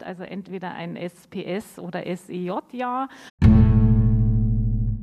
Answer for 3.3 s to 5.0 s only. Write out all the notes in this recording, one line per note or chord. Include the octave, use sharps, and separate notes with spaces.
E1 A2